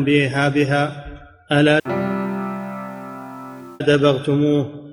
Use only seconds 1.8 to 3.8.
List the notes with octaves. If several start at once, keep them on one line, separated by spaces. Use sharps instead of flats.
C3 F3 G3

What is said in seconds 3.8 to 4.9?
دبغتموه؟